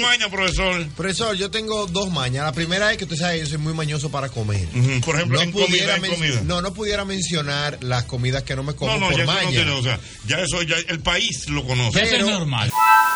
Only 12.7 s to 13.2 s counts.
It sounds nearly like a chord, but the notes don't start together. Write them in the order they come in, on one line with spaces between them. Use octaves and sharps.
B5 A5 E6 G6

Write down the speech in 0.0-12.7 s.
maña, profesor? Profesor, yo tengo dos mañas. La primera es que usted sabe, yo soy muy mañoso para comer. Por ejemplo, no en comida, en. No, no pudiera mencionar las comidas que no me como No, no, por ya eso maña. no tiene, o sea, ya eso, ya el país lo conoce. Eso es Pero normal.